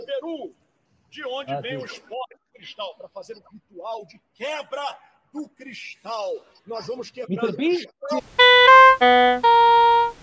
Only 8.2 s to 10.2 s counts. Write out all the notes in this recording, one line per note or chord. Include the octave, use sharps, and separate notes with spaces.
B4
C5
B3
A#4